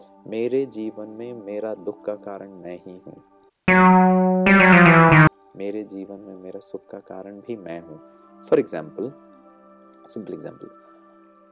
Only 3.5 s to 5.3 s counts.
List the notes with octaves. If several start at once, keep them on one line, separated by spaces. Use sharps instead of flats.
F#3
G3
F#3
F3
E3
D#3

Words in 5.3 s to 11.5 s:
मेरे जीवन में मेरा सुख का कारण भी मैं हूँ। फॉर एग्ज़ाम्पल सिंपल एग्ज़ाम्पल